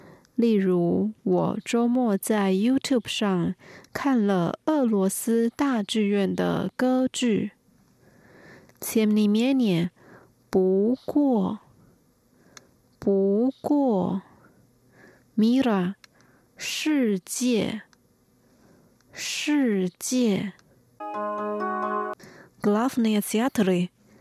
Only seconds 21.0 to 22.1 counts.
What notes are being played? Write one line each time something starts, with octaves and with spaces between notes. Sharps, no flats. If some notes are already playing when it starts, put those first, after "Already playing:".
Already playing: D#4 G#4
G#3
G#3
F#4
G#3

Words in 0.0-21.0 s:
例如，我周末在 YouTube 上 看了俄罗斯大剧院的歌剧。Тем не менее，不过，不过，Mira，世界，世界，